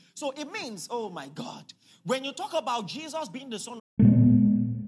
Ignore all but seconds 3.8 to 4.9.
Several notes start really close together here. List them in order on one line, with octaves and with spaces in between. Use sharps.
A3 A#2 G#3 B3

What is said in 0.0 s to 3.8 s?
So it means, oh my God, when you talk about Jesus being the Son